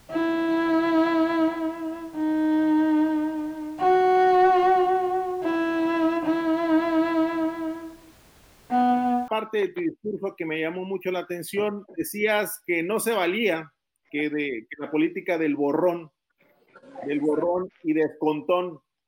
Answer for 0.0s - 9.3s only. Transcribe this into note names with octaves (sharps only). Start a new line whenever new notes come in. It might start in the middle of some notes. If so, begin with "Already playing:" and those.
E4
D#4
F#4
E4
E4
B3